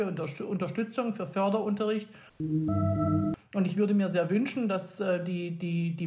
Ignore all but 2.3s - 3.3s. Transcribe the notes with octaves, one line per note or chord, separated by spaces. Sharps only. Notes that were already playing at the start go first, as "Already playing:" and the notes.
D#3
G2 E5
D#3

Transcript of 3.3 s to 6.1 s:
Und ich würde mir sehr wünschen, dass äh, die, die, die